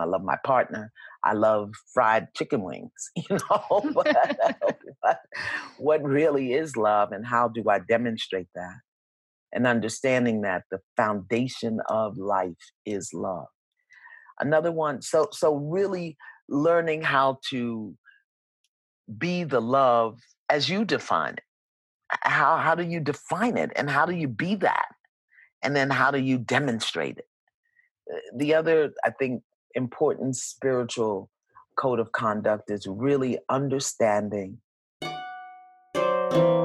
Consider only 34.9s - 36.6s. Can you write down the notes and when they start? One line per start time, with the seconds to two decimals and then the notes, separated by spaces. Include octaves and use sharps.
35.02 F#5 D6
35.95 F#3 C5 D5
36.31 E3 A#3 C4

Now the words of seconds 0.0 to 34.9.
I love my partner. I love fried chicken wings, you know. but what, what really is love and how do I demonstrate that? And understanding that the foundation of life is love. Another one, so so really learning how to be the love as you define it. How how do you define it and how do you be that? And then how do you demonstrate it? Uh, The other, I think, important spiritual code of conduct is really understanding,